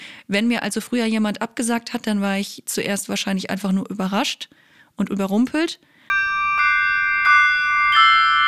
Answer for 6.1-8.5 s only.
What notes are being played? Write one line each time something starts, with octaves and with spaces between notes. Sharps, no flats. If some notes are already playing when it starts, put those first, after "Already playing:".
Already playing: D6 G6 D7
D6 F#6 C7
D6 F#6 C7
E6 A6 C7 G7